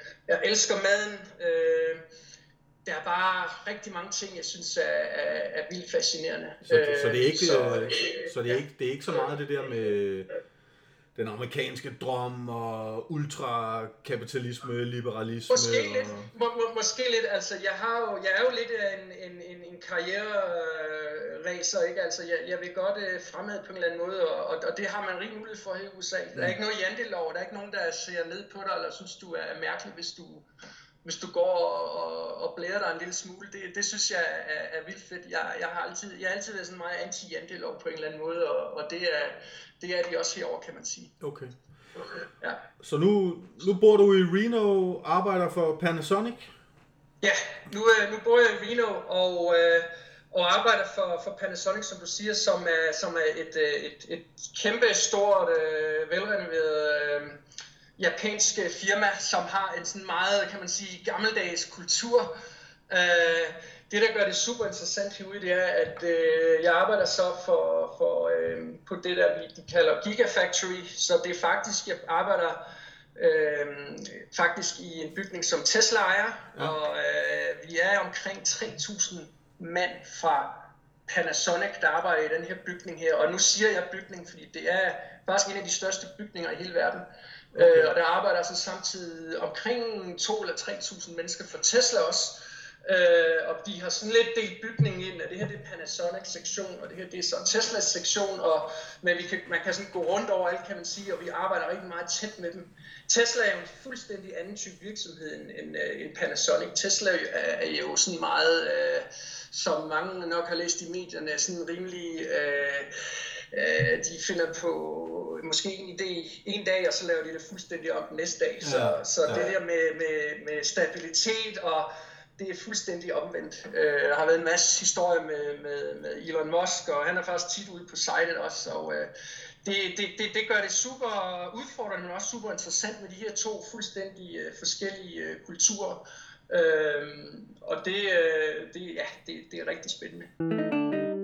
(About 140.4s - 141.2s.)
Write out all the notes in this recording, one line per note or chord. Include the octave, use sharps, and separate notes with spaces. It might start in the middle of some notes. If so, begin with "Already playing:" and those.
Already playing: E3
A3
D#4
D3 D4
G3 D#4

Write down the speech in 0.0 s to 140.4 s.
jeg elsker maden. Øh, der er bare rigtig mange ting, jeg synes er, er, er vildt fascinerende. Så, så det er ikke så, øh, så det er ikke det er ikke så meget det der med den amerikanske drøm og ultrakapitalisme, liberalisme. Måske og... lidt, må, må, måske lidt, altså jeg, har jo, jeg er jo lidt en, en, en, en karriere-racer, ikke? Altså jeg, jeg vil godt uh, fremad på en eller anden måde, og, og, og det har man rig mulighed for her i USA. Der er mm. ikke noget jantelov, der er ikke nogen, der ser ned på dig, eller synes du er mærkelig, hvis du hvis du går og, og, og blærer dig en lille smule, det, det synes jeg er, er vildt fedt. Jeg, jeg, har altid, jeg har altid været sådan meget anti-jantelov på en eller anden måde, og, og det, er, det er de også herover, kan man sige. Okay. okay. Ja. Så nu, nu bor du i Reno, arbejder for Panasonic? Ja, nu, øh, nu bor jeg i Reno, og, øh, og arbejder for, for Panasonic, som du siger, som er, som er et, øh, et, et kæmpe stort, velrenoveret japansk firma, som har en sådan meget, kan man sige, gammeldags kultur. Øh, det, der gør det super interessant herude, det er, at øh, jeg arbejder så for, for øh, på det, der vi de kalder Gigafactory. Så det er faktisk, jeg arbejder øh, faktisk i en bygning, som Tesla ejer. Ja. Og øh, vi er omkring 3.000 mand fra Panasonic, der arbejder i den her bygning her. Og nu siger jeg bygning, fordi det er faktisk en af de største bygninger i hele verden. Okay. Øh, og der arbejder altså samtidig omkring 2 eller 3.000 mennesker for Tesla også. Øh, og de har sådan lidt delt bygningen ind, at det her det er Panasonic sektion, og det her det er så Teslas sektion, og, men vi kan, man kan sådan gå rundt over alt, kan man sige, og vi arbejder rigtig meget tæt med dem. Tesla er jo en fuldstændig anden type virksomhed end, end, øh, end Panasonic. Tesla er, er jo sådan meget, øh, som mange nok har læst i medierne, sådan rimelig, øh, øh, de finder på måske en idé en dag, og så laver de det fuldstændig om næste dag. Så, ja, så ja. det der med, med, med stabilitet og det er fuldstændig omvendt. Øh, der har været en masse historie med, med, med Elon Musk, og han er faktisk tit ude på sitet også, og øh, det, det, det, det gør det super udfordrende, men også super interessant med de her to fuldstændig øh, forskellige øh, kulturer. Øh, og det, øh, det, ja, det, det er rigtig spændende.